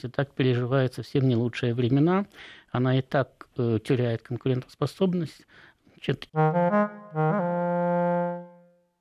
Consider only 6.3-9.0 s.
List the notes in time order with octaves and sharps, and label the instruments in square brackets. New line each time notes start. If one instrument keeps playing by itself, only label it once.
[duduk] D#3
F3
G#3
D#3
G#3
F3